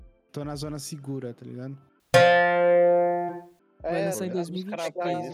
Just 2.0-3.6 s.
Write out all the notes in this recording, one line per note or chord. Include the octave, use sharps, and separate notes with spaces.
F3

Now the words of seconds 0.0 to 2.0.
tô na zona segura, tá ligado?